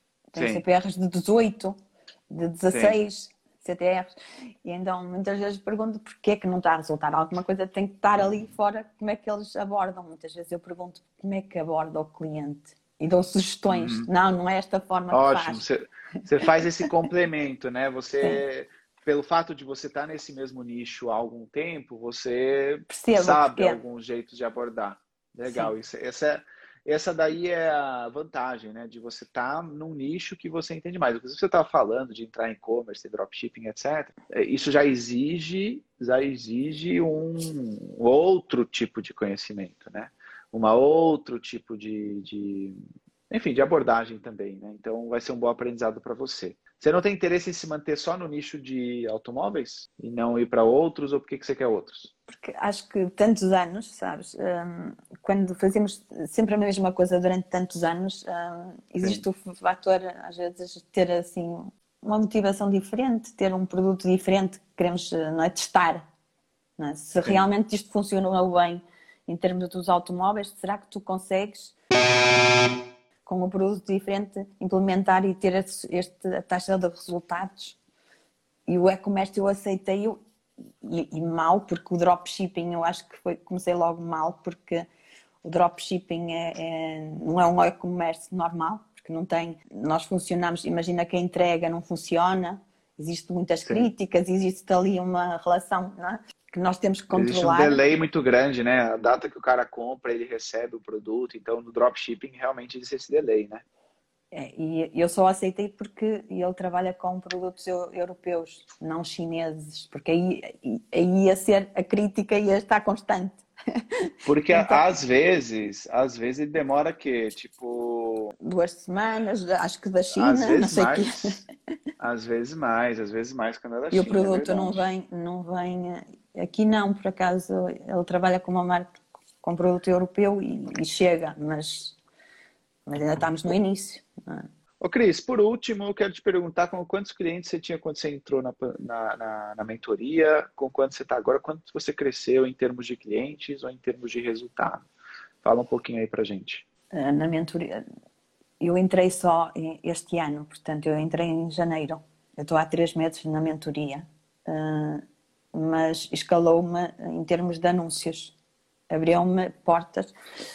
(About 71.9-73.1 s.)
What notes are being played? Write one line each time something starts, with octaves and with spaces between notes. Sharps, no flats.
F#4 D#5